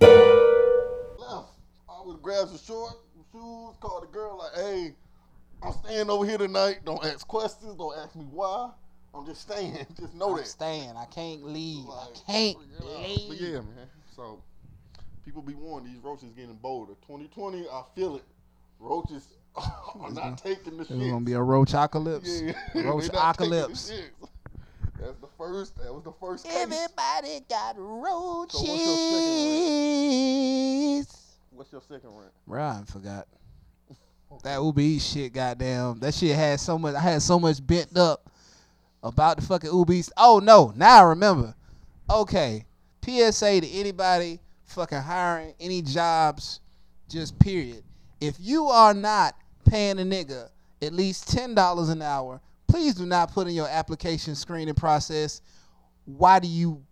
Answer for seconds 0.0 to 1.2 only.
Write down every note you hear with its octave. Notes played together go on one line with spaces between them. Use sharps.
A#4 B4 D5 E5 F#5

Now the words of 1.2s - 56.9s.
left. I would have grabbed some short shoes, called the girl like, "Hey, I'm staying over here tonight. Don't ask questions. Don't ask me why. I'm just staying. Just know I'm that." staying. I can't leave. I can't leave. But yeah, man. So people be warned these roaches getting bolder. 2020, I feel it. Roaches are not taking the shit. It's gonna be a roach apocalypse. yeah, roach they not taking the apocalypse. That's the first. That was the first case. Everybody got roaches. So what's your What's your second rank? Bro, I forgot. That Uber Eats shit, goddamn. That shit had so much. I had so much bent up about the fucking Uber Eats. Oh no, now I remember. Okay, PSA to anybody fucking hiring any jobs, just period. If you are not paying a nigga at least ten dollars an hour, please do not put in your application screening process. Why do you?